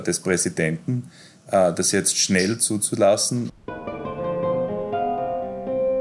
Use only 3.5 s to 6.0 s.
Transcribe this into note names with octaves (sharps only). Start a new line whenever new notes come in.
D#2 B4
D5
D3
C5
F3
C5
B2 C5
G#3
B3 F5
C3
G3
C4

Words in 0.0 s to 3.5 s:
des Präsidenten, äh, das jetzt schnell zuzulassen.